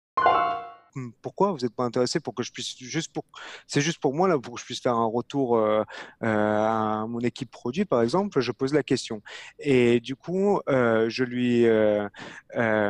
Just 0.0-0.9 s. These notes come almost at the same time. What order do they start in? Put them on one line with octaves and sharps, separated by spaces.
C6 F#6 F5 C#6 E6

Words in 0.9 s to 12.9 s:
pourquoi vous n'êtes pas intéressé pour que je puisse juste pour c'est juste pour moi là pour que je puisse faire un retour euh, euh, à mon équipe produit par exemple je pose la question et du coup euh, je lui